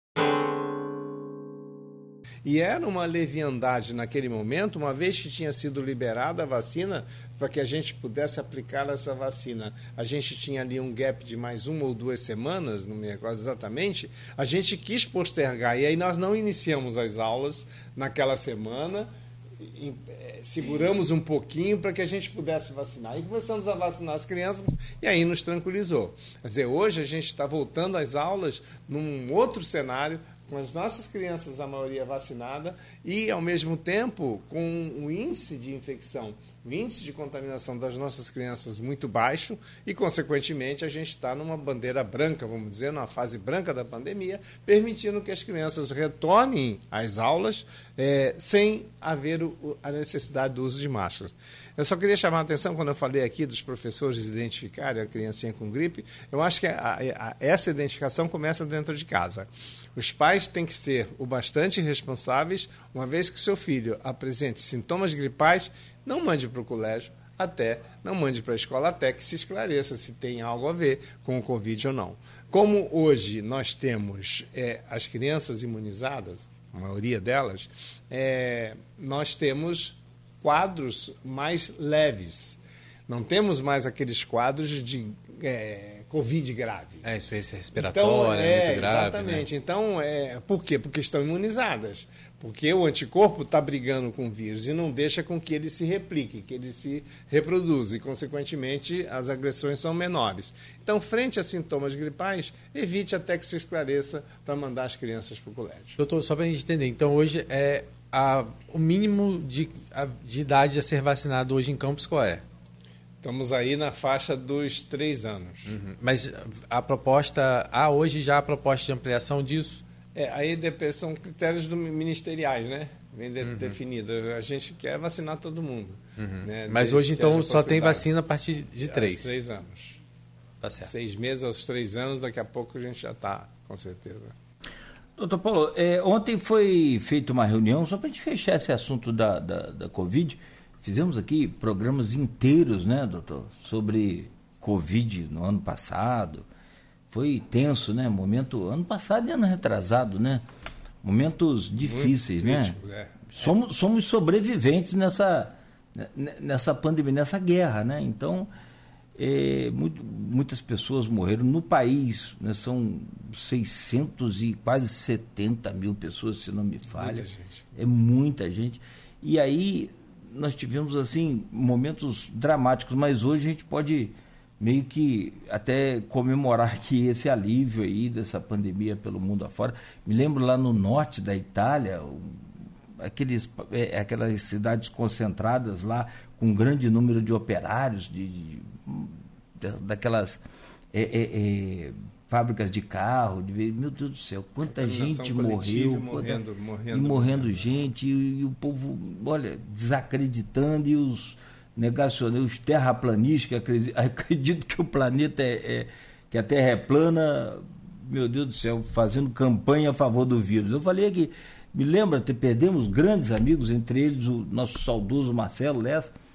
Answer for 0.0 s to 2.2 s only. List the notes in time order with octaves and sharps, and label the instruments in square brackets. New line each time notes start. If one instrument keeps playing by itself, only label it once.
[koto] D3 G#3 B3 C4 C#5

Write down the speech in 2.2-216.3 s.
E era uma leviandade naquele momento, uma vez que tinha sido liberada a vacina, para que a gente pudesse aplicar essa vacina. A gente tinha ali um gap de mais uma ou duas semanas, não me recordo exatamente. A gente quis postergar, e aí nós não iniciamos as aulas naquela semana é, seguramos um pouquinho para que a gente pudesse vacinar. E começamos a vacinar as crianças e aí nos tranquilizou. Quer dizer, hoje a gente está voltando às aulas num outro cenário, com as nossas crianças, a maioria vacinada, e ao mesmo tempo com o índice de infecção, o índice de contaminação das nossas crianças muito baixo, e consequentemente a gente está numa bandeira branca, vamos dizer, numa fase branca da pandemia, permitindo que as crianças retornem às aulas é, sem haver o, a necessidade do uso de máscaras. Eu só queria chamar a atenção quando eu falei aqui dos professores identificarem a criancinha com gripe, eu acho que a, a, essa identificação começa dentro de casa. Os pais têm que ser o bastante responsáveis, uma vez que seu filho apresente sintomas gripais, não mande para o colégio até, não mande para a escola até que se esclareça se tem algo a ver com o Covid ou não. Como hoje nós temos é, as crianças imunizadas, a maioria delas, é, nós temos quadros mais leves. Não temos mais aqueles quadros de é, Covid grave. É, insuficiência respiratória, então, é, muito grave. Né? Exatamente. Né? Então, é, por quê? Porque estão imunizadas. Porque o anticorpo está brigando com o vírus e não deixa com que ele se replique, que ele se reproduza. E, consequentemente, as agressões são menores. Então, frente a sintomas gripais, evite até que se esclareça para mandar as crianças para o colégio. Doutor, só para a gente entender. Então, hoje, é a, o mínimo de, a, de idade a ser vacinado hoje em Campos qual é? Estamos aí na faixa dos três anos. Uhum. Mas a proposta, há hoje já a proposta de ampliação disso? É, aí são critérios do, ministeriais, né? Vem de, uhum. definido. A gente quer vacinar todo mundo. Uhum. Né? Mas hoje, então, só tem vacina a partir de três? Aos três anos. Tá certo. Seis meses aos três anos, daqui a pouco a gente já está, com certeza. Doutor Paulo, é, ontem foi feita uma reunião, só para a gente fechar esse assunto da, da, da Covid, Fizemos aqui programas inteiros, né, doutor, sobre Covid no ano passado. Foi tenso, né? Momento ano passado e ano retrasado, né? Momentos difíceis, Muito né? Crítico, é. Somos, somos sobreviventes nessa, né, nessa pandemia, nessa guerra, né? Então, é, muito, muitas pessoas morreram no país, né? são 600 e quase 70 mil pessoas, se não me falha. Muita é muita gente. E aí nós tivemos assim momentos dramáticos, mas hoje a gente pode meio que até comemorar que esse alívio aí dessa pandemia pelo mundo afora. Me lembro lá no norte da Itália, aqueles, é, aquelas cidades concentradas lá com um grande número de operários, de, de daquelas é, é, é, fábricas de carro, de meu Deus do céu, quanta gente morreu, morrendo, quanta, morrendo, e morrendo gente, e, e, o povo, olha, desacreditando, e os negacionistas, terraplanistas que acreditam, que o planeta é, é, que a Terra é plana, meu Deus do céu, fazendo campanha a favor do vírus. Eu falei aqui, me lembra, perdemos grandes amigos, entre eles o nosso saudoso Marcelo Lessa.